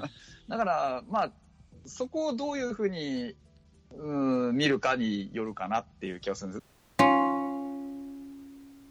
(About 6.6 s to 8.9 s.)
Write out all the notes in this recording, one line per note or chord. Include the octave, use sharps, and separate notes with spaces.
C#4 F4